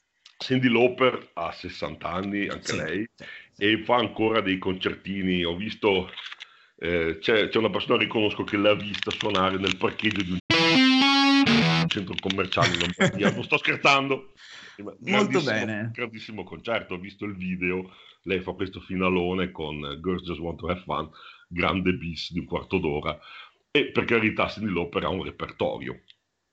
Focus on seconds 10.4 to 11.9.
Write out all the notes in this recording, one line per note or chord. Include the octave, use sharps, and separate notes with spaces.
E4 B4
C4
C#4 G#5
D3 A#3
E2 E3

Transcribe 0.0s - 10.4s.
Cindy Lauper ha 60 anni, anche Sì, lei, sì, sì. e fa ancora dei concertini. Ho visto, eh, c'è, c'è una persona che riconosco che l'ha vista suonare nel parcheggio di un